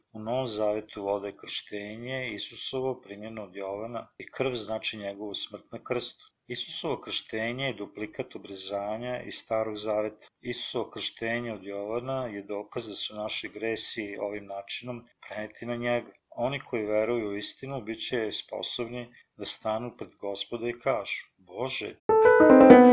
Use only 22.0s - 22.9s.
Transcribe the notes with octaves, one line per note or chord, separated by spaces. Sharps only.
A4
B4
D#4
C4
C4
B3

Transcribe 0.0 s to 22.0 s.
U Novom Zavetu voda je krštenje, Isusovo primjeno od Jovana i krv znači njegovu smrt na krstu. Isusovo krštenje je duplikat obrezanja iz Starog Zaveta. Isusovo krštenje od Jovana je dokaz da su naši gresi ovim načinom preneti na njega. Oni koji veruju u istinu bit će sposobni da stanu pred gospoda i kažu Bože,